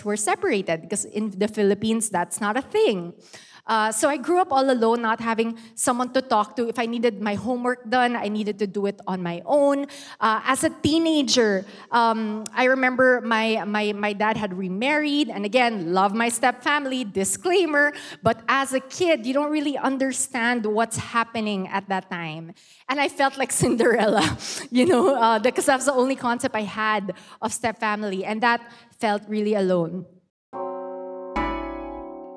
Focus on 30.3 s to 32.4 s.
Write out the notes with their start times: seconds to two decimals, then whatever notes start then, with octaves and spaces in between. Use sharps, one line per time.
30.53 F#3 C4
31.36 G#1 D4 E4 D5 G#5 B5 C#7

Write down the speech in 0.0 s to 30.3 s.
who were separated because in the Philippines, that's not a thing. Uh, so I grew up all alone, not having someone to talk to. If I needed my homework done, I needed to do it on my own. Uh, as a teenager, um, I remember my, my, my dad had remarried, and again, love my step family, disclaimer. But as a kid, you don't really understand what's happening at that time. And I felt like Cinderella, you know, uh, because that's the only concept I had of step family, and that felt really alone.